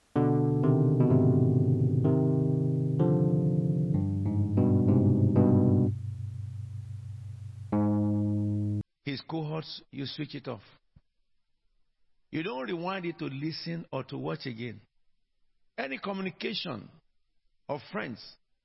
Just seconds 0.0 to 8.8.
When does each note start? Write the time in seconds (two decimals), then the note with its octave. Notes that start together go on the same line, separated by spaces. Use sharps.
0.16 B2 D3
0.63 C3 D#3
1.00 B2
1.10 G#2 C3
2.05 C3 D#3
2.99 D3 F3
3.94 G2
4.26 G#2
4.57 G2 B2
4.88 G#2 C3
5.36 G2 B2
7.72 G#2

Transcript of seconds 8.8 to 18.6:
his cohorts, you switch it off. You don't rewind it to listen or to watch again. Any communication of friends